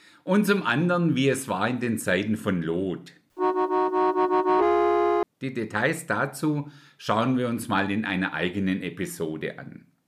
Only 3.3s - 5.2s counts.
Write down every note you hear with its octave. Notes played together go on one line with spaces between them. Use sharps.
D#4 F#4
D#4 F#4
D#4 F#4
D#4 F#4
D#4 F#4
D#4 F#4
D#4 F#4
F4 G#4